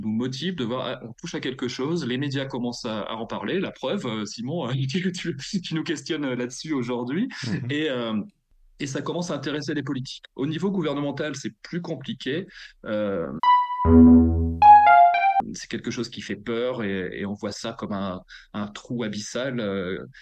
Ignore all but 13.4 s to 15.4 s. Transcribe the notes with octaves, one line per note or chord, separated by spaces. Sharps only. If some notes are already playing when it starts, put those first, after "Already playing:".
B5
E2
E2
G#5
F5
G5